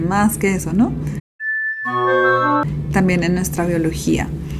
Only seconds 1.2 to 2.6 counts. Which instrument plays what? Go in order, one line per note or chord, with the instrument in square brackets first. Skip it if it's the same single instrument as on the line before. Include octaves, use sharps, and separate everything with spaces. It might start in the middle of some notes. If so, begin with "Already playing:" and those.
[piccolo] A6
[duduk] B2 [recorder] B3 [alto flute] C#6
[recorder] C5
[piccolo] E6
[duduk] D4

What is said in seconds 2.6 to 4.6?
También en nuestra biología.